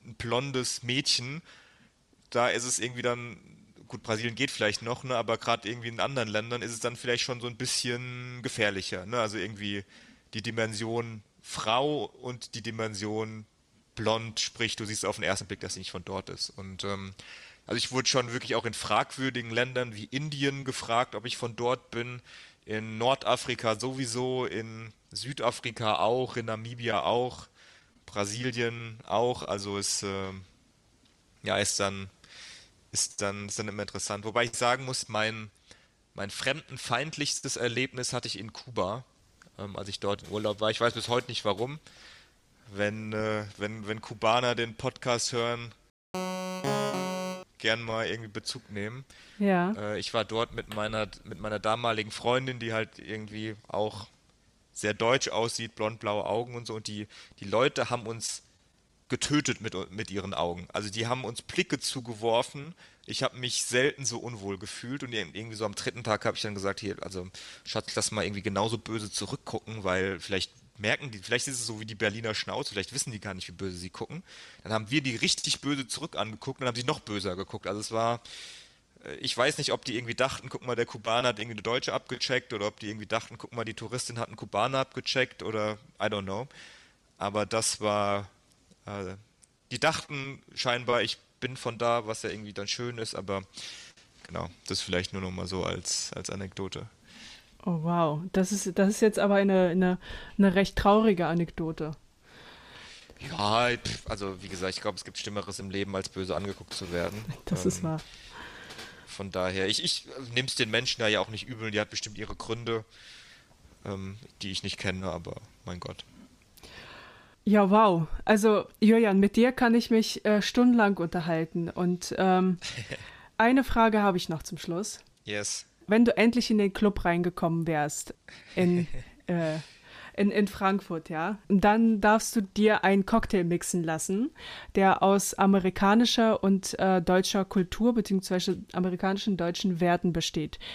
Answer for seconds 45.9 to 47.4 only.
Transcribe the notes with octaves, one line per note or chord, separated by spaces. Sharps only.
F#3
C#3 G#3
F#3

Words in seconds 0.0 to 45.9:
blondes Mädchen. Da ist es irgendwie dann, gut, Brasilien geht vielleicht noch, ne, aber gerade irgendwie in anderen Ländern ist es dann vielleicht schon so ein bisschen gefährlicher, ne? Also irgendwie die Dimension Frau und die Dimension blond, sprich, du siehst auf den ersten Blick, dass sie nicht von dort ist. Und ähm, also ich wurde schon wirklich auch in fragwürdigen Ländern wie Indien gefragt, ob ich von dort bin in Nordafrika sowieso, in Südafrika auch, in Namibia auch, Brasilien auch. Also ist äh, ja ist dann ist dann ist dann immer interessant. Wobei ich sagen muss, mein mein fremdenfeindlichstes Erlebnis hatte ich in Kuba, ähm, als ich dort im Urlaub war. Ich weiß bis heute nicht warum. Wenn äh, wenn wenn Kubaner den Podcast hören,